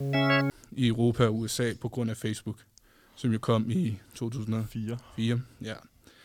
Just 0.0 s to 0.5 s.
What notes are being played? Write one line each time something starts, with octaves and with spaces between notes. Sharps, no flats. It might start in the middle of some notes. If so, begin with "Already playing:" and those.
Already playing: C#3
C#4 E5
C#5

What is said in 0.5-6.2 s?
i Europa og USA på grund af Facebook, som jo kom i 2004. 4, ja.